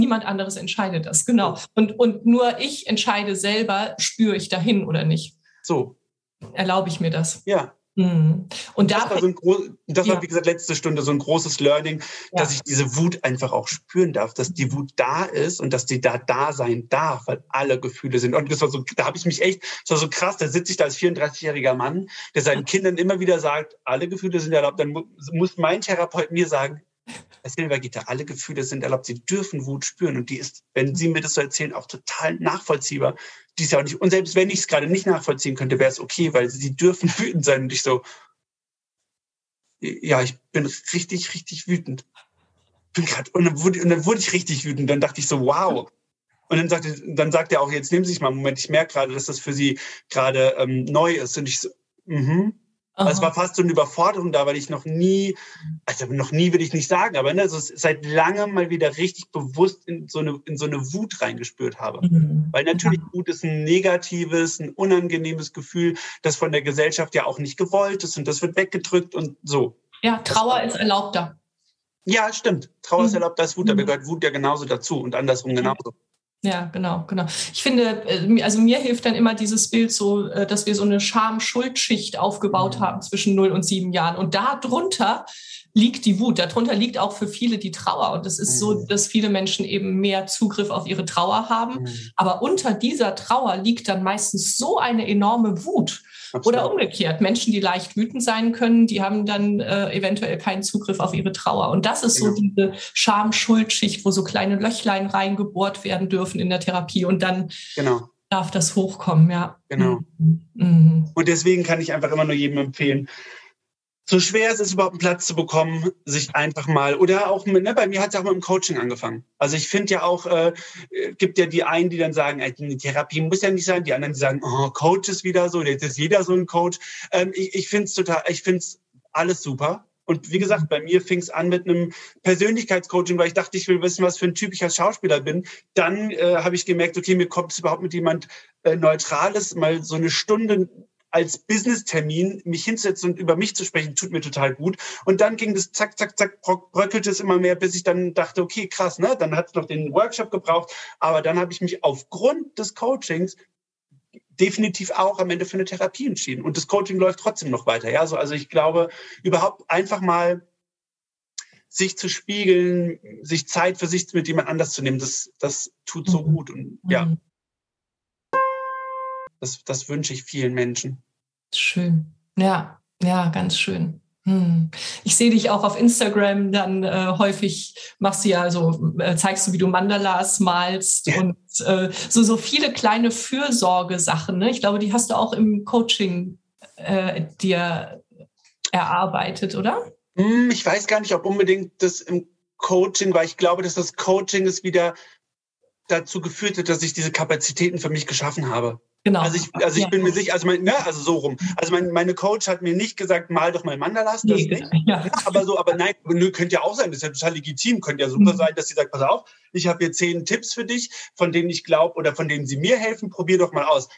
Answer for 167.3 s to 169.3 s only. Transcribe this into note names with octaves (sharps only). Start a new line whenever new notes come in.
C5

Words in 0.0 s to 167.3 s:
Niemand anderes entscheidet das, genau. Und, und nur ich entscheide selber, spüre ich dahin oder nicht. So. Erlaube ich mir das. Ja, Mhm. Und das war, so ein groß, das ja. war, wie gesagt, letzte Stunde so ein großes Learning, ja. dass ich diese Wut einfach auch spüren darf, dass die Wut da ist und dass die da da sein darf, weil alle Gefühle sind. Und das war so, da habe ich mich echt, das war so krass, da sitze ich da als 34-jähriger Mann, der seinen Kindern immer wieder sagt, alle Gefühle sind erlaubt. Dann muss mein Therapeut mir sagen, Silva Gita, alle Gefühle sind erlaubt, sie dürfen Wut spüren und die ist, wenn Sie mir das so erzählen, auch total nachvollziehbar. Die ist ja auch nicht, und selbst wenn ich es gerade nicht nachvollziehen könnte, wäre es okay, weil sie dürfen wütend sein und ich so, ja, ich bin richtig, richtig wütend. Bin grad, und, dann wurde, und dann wurde ich richtig wütend. Dann dachte ich so, wow. Und dann sagte, dann sagt er auch, jetzt nehmen Sie sich mal einen Moment, ich merke gerade, dass das für Sie gerade ähm, neu ist. Und ich so, mhm. Also es war fast so eine Überforderung da, weil ich noch nie, also noch nie will ich nicht sagen, aber ne, also seit langem mal wieder richtig bewusst in so eine, in so eine Wut reingespürt habe. Mhm. Weil natürlich ja. Wut ist ein negatives, ein unangenehmes Gefühl, das von der Gesellschaft ja auch nicht gewollt ist und das wird weggedrückt und so. Ja, Trauer das, ist erlaubter. Ja, stimmt. Trauer mhm. ist erlaubt, das ist Wut, da mhm. gehört Wut ja genauso dazu und andersrum genauso. Ja, genau, genau. Ich finde, äh, also mir hilft dann immer dieses Bild so, äh, dass wir so eine Scham-Schuldschicht aufgebaut mhm. haben zwischen 0 und 7 Jahren. Und da drunter liegt die Wut. Darunter liegt auch für viele die Trauer. Und es ist so, mhm. dass viele Menschen eben mehr Zugriff auf ihre Trauer haben. Mhm. Aber unter dieser Trauer liegt dann meistens so eine enorme Wut. Absolut. Oder umgekehrt, Menschen, die leicht wütend sein können, die haben dann äh, eventuell keinen Zugriff auf ihre Trauer. Und das ist so diese Scham-Schuldschicht, wo so kleine Löchlein reingebohrt werden dürfen in der Therapie und dann genau. darf das hochkommen, ja. Genau. Mhm. Und deswegen kann ich einfach immer nur jedem empfehlen, so schwer es ist, überhaupt einen Platz zu bekommen, sich einfach mal, oder auch, ne, bei mir hat es auch mit dem Coaching angefangen. Also ich finde ja auch, äh, gibt ja die einen, die dann sagen, ey, die Therapie muss ja nicht sein, die anderen, die sagen, oh, Coach ist wieder so, jetzt ist jeder so ein Coach. Ähm, ich ich finde es total, ich finde es alles super. Und wie gesagt, bei mir fing es an mit einem Persönlichkeitscoaching, weil ich dachte, ich will wissen, was für ein Typ ich als Schauspieler bin. Dann äh, habe ich gemerkt, okay, mir kommt es überhaupt mit jemand äh, Neutrales, mal so eine Stunde als Business-Termin mich hinsetzen und über mich zu sprechen, tut mir total gut. Und dann ging das zack, zack, zack, bröckelte es immer mehr, bis ich dann dachte, okay, krass, ne? Dann hat es noch den Workshop gebraucht. Aber dann habe ich mich aufgrund des Coachings definitiv auch am Ende für eine Therapie entschieden. Und das Coaching läuft trotzdem noch weiter. Ja, so, also ich glaube, überhaupt einfach mal sich zu spiegeln, sich Zeit für sich mit jemand anders zu nehmen, das, das tut so mhm. gut. Und ja, mhm.